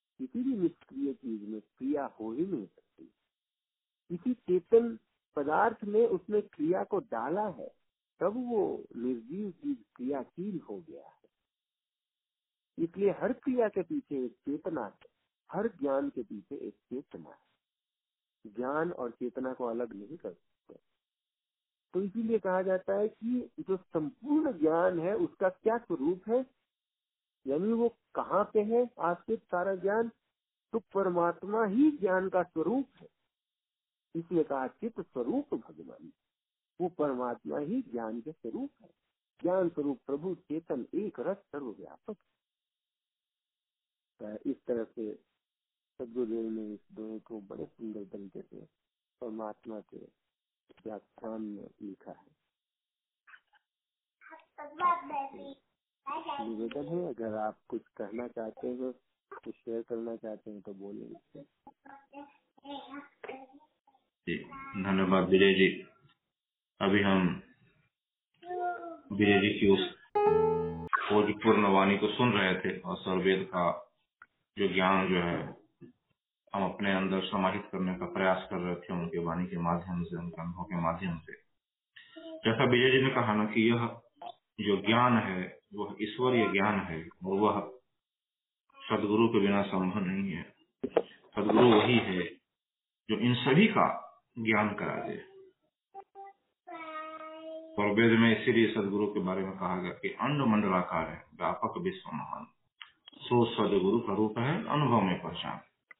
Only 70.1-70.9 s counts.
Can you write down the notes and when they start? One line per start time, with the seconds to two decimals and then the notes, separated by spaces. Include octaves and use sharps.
70.15 G#4
70.26 E2 A4